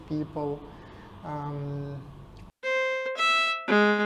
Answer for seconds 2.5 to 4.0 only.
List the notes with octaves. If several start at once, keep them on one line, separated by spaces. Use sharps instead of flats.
C5
E5
G#3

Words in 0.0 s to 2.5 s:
People. В